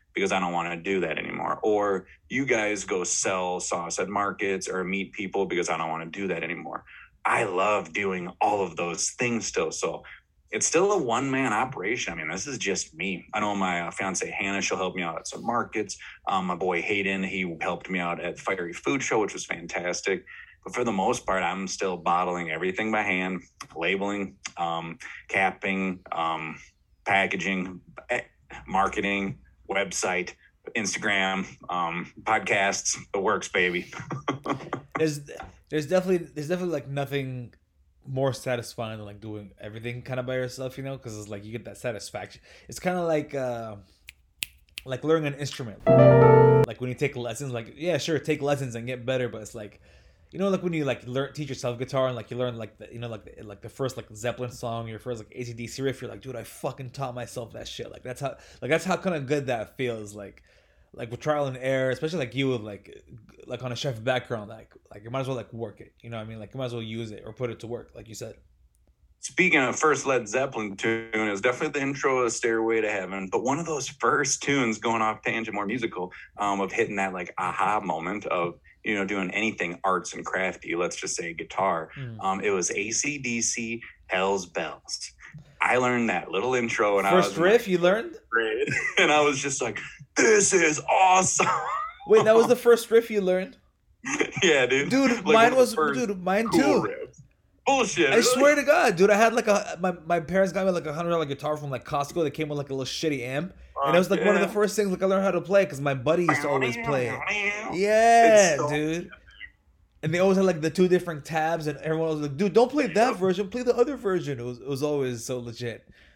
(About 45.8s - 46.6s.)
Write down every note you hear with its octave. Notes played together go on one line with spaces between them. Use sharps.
C3 F3 A#3 E5
D5
A#4
A4
A#4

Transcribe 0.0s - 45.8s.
because i don't want to do that anymore. Or you guys go sell sauce at markets or meet people because i don't want to do that anymore i love doing all of those things still so it's still a one man operation. I mean, this is just me. I know my uh, fiance Hannah, she'll help me out at some markets. Um, my boy Hayden, he helped me out at Fiery Food Show, which was fantastic. But for the most part, I'm still bottling everything by hand, labeling, um, capping, um, packaging, eh, marketing, website, Instagram, um, podcasts, the works, baby. there's there's definitely there's definitely like nothing more satisfying than like doing everything kind of by yourself, you know, because it's like you get that satisfaction. It's kind of like uh, like learning an instrument.